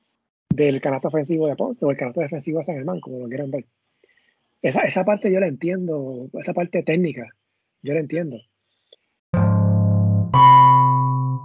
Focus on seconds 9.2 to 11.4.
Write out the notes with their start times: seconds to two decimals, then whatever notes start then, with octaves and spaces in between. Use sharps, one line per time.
9.34 G#2 F3
10.34 C3 B5 C#6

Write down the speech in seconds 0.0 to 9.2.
del canasto ofensivo de Ponce o el canasto defensivo de San Germán, como lo quieran ver. Esa, esa parte yo la entiendo, esa parte técnica, yo la entiendo.